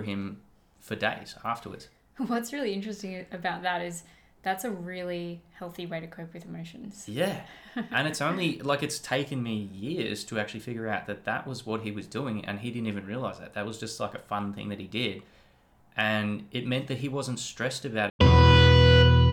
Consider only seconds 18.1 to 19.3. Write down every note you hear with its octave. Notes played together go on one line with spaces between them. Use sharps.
E2 B2 B4